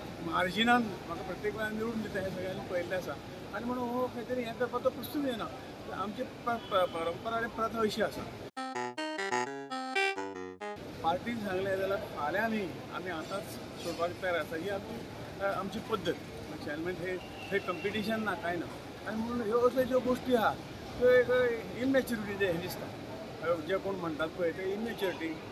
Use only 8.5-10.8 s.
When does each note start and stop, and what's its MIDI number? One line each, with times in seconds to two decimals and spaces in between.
8.57 8.74 60
8.75 8.89 47
8.98 9.13 63
9.18 9.29 55
9.31 9.45 47
9.46 9.65 49
9.70 9.92 60
9.95 10.10 67
10.17 10.32 43
10.34 10.52 42
10.61 10.73 56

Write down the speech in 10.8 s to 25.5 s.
पार्टीन सांगलें जाल्यार फाल्यां न्ही आमी आतांच सोडपाक तयार आसा ही आमची आमची पद्दत चॅरमॅन हे थंय कंपिटिशन ना कांय ना. आनी म्हणून ह्यो अश्यो ज्यो गोश्टी आहा त्यो एक इमॅच्युरिटी हें दिसता जे कोण म्हणटात पळय ते इमॅच्युरिटी